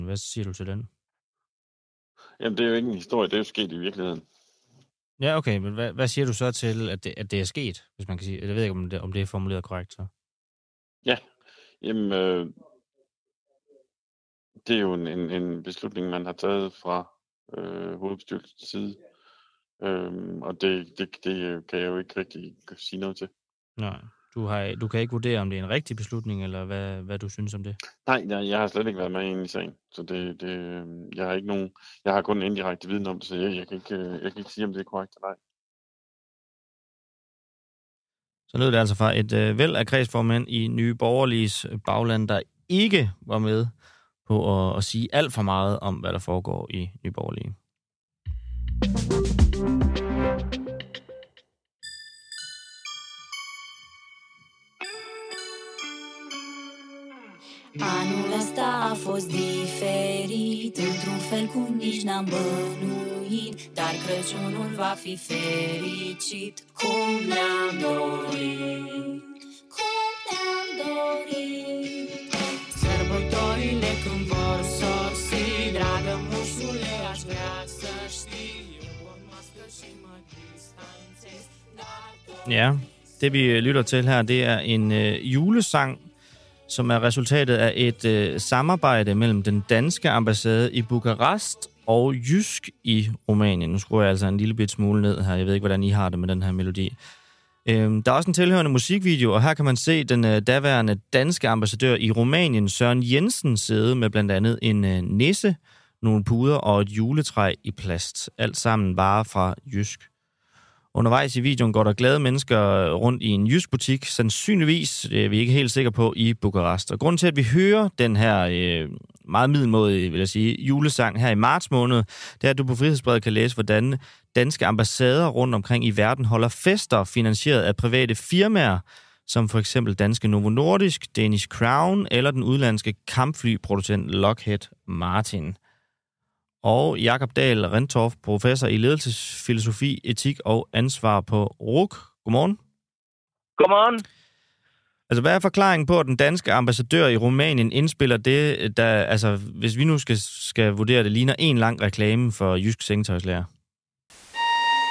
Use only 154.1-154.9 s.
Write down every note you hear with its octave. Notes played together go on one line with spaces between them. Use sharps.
A#5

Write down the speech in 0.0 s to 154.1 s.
Hvad siger du til den? Jamen, det er jo ikke en historie, det er jo sket i virkeligheden. Ja, okay, men hvad, hvad siger du så til, at det, at det er sket, hvis man kan sige? Jeg ved ikke, om det, om det er formuleret korrekt så. Jamen, øh, det er jo en, en, en beslutning, man har taget fra øh, hovedbestyrelsens side. Øhm, og det, det, det kan jeg jo ikke rigtig sige noget til. Nej, du, har, du kan ikke vurdere, om det er en rigtig beslutning, eller hvad, hvad du synes om det. Nej, jeg, jeg har slet ikke været med inde i sagen, så det, det, jeg har ikke nogen, jeg har kun en indirekte viden om det, så jeg, jeg, kan ikke, jeg kan ikke sige, om det er korrekt eller ej. Så lød det altså fra et øh, væld af kredsformænd i Nye Borgerliges bagland, der ikke var med på at, at sige alt for meget om, hvad der foregår i Nye Borgerlige. Anul ăsta a fost diferit Într-un fel cum nici n-am bănuit Dar Crăciunul va fi fericit. Cum ne-am dorit Cum ne-am dorit. Sărbătorile când vor sosi Dragă mușule, aș vrea să știi Eu vor noastră și mă distanțez Dar tot Ja, det vi øh, lytter til her, det er en øh, julesang, som er resultatet af et øh, samarbejde mellem den danske ambassade i Bukarest og Jysk i Rumænien. Nu skruer jeg altså en lille bit smule ned her. Jeg ved ikke, hvordan I har det med den her melodi. Øhm, der er også en tilhørende musikvideo, og her kan man se den øh, daværende danske ambassadør i Rumænien, Søren Jensen, sidde med blandt andet en øh, nisse, nogle puder og et juletræ i plast. Alt sammen varer fra Jysk. Undervejs i videoen går der glade mennesker rundt i en jysk butik, sandsynligvis, det er vi ikke helt sikre på, i Bukarest. Og grunden til, at vi hører den her øh, meget middelmådige, vil jeg sige, julesang her i marts måned, det er, at du på Frihedsbrevet kan læse, hvordan danske ambassader rundt omkring i verden holder fester finansieret af private firmaer, som for eksempel danske Novo Nordisk, Danish Crown eller den udlandske kampflyproducent Lockheed Martin og Jakob Dahl Rentorf, professor i ledelsesfilosofi, etik og ansvar på RUK. Godmorgen. Godmorgen. Altså, hvad er forklaringen på, at den danske ambassadør i Rumænien indspiller det, der, altså, hvis vi nu skal, skal vurdere det, ligner en lang reklame for Jysk Sengetøjslærer?